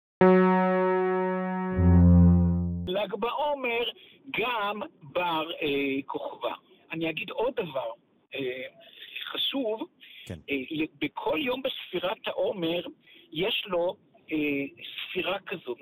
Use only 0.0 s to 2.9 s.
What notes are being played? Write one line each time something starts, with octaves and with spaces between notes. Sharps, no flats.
F#3
F2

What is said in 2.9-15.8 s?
ל"ג בעומר גם בר אה, כוכבא. אני אגיד עוד דבר אה, חשוב, כן. אה, בכל יום בספירת העומר יש לו אה, ספירה כזאת.